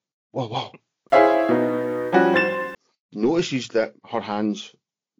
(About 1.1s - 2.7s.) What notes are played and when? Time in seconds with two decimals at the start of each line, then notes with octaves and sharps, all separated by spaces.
1.12 E4 G#4 C5 C#5 E5 F5
1.49 B2 B3 D#4
2.12 F3 G3 C#4 F#4
2.34 C5 C6 A6 E7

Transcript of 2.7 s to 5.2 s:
Notices that her hands